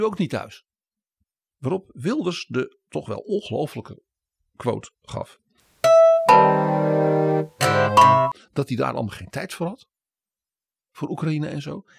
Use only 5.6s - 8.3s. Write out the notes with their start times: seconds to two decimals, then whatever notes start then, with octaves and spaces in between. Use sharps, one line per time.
5.84 E5
6.29 D#3 G3 C4 B4 A5 B5
7.61 G#2 D3 E4 G4 C5
7.97 C3 E5 B5 C#6